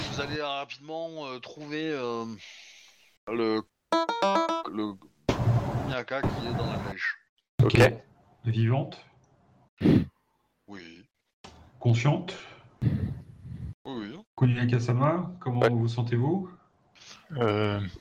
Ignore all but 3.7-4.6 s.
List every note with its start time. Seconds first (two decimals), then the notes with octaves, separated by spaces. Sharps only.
3.92 E4
4.09 A#4
4.22 G3
4.35 E4
4.49 E4